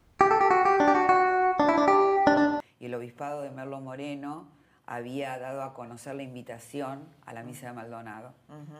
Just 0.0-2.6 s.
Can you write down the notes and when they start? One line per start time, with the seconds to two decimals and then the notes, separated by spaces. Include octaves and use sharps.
0.21 G4
0.31 A4
0.41 G4
0.51 F#4
0.65 G4
0.80 D4
0.88 G4
0.95 F#4
1.09 F#4
1.60 D4
1.69 E4
1.78 D4
1.88 G4
2.27 D4
2.37 D4